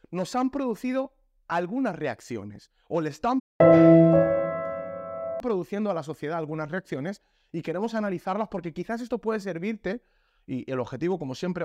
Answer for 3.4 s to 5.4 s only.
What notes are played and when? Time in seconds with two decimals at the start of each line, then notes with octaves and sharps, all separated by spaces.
3.60 E3 C5 E5
4.13 C#5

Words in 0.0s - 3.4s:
nos han producido algunas reacciones o le están